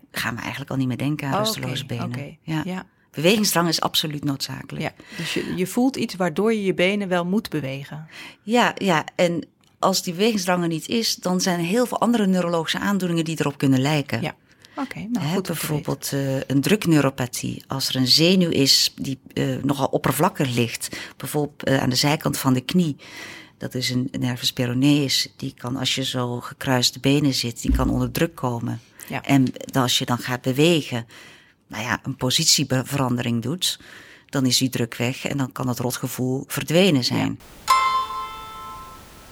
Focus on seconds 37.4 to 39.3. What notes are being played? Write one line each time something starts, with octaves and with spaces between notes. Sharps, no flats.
A4 C6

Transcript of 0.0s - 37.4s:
gaan we eigenlijk al niet meer denken aan oh, rusteloze okay, benen. Okay, ja. ja. Bewegingsdrang is absoluut noodzakelijk. Ja, dus je, je voelt iets waardoor je je benen wel moet bewegen. Ja, ja, en als die bewegingsdrang er niet is, dan zijn er heel veel andere neurologische aandoeningen die erop kunnen lijken. Ja. Oké, okay, nou He, bijvoorbeeld uh, een drukneuropathie. Als er een zenuw is die uh, nogal oppervlakkig ligt, bijvoorbeeld uh, aan de zijkant van de knie Dat is een nervus peroneus. Die kan, als je zo gekruiste benen zit, die kan onder druk komen. Ja. En als je dan gaat bewegen, nou ja, een positieverandering doet, dan is die druk weg en dan kan het rotgevoel verdwenen zijn.